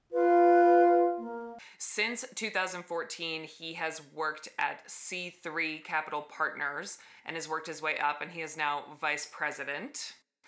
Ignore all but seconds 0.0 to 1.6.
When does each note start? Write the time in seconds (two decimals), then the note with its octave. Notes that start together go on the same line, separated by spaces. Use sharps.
0.13 F4 B4
1.18 A#3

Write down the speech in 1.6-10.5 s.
since 2014, he has worked at C3 Capital Partners and has worked his way up, and he is now vice president.